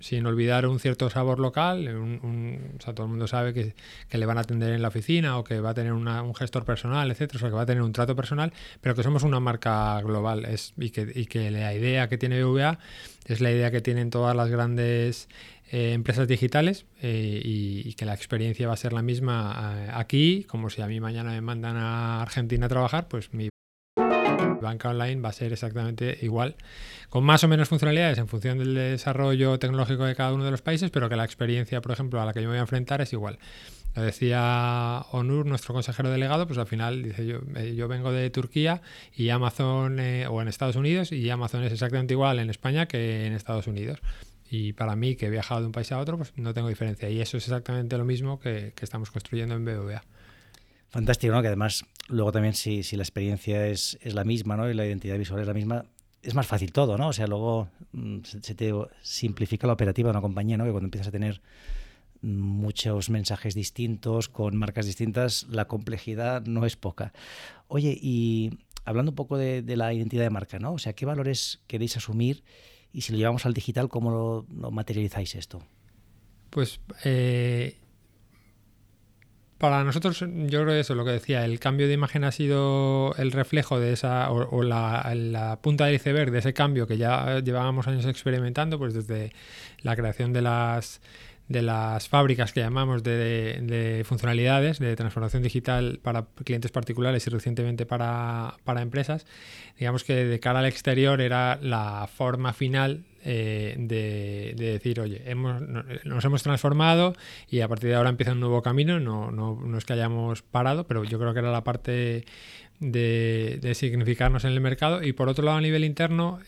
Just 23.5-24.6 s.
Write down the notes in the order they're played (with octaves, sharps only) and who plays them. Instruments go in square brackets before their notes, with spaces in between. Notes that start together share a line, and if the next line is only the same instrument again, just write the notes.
[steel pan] A#3 F#4 A4
F4 D#5
[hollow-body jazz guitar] A2 D3 G#4
B2 E3 F#3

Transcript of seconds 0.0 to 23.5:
sin olvidar un cierto sabor local. o sea, todo el mundo sabe que, le van a atender en la oficina o que va a tener un gestor personal, etcétera, o sea, que va a tener un trato personal, pero que somos una marca global es, y, que, y que la idea que tiene BVA es la idea que tienen todas las grandes eh, empresas digitales eh, y, que la experiencia va a ser la misma eh, aquí, como si a mí mañana me mandan a Argentina a trabajar, pues mi